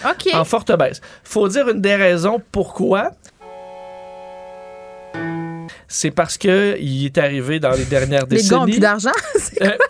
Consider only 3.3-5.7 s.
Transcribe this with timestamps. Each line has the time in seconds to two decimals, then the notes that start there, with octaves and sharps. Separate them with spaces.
3.40 F#3 A4 G#5
5.14 E3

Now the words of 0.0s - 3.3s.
OK. En forte baisse. Faut dire une des raisons pourquoi.